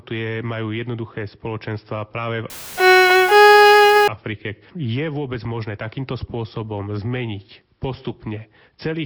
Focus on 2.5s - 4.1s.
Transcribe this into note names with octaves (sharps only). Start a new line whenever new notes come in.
F#4
G#4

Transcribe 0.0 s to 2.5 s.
tu je, majú jednoduché spoločenstva práve v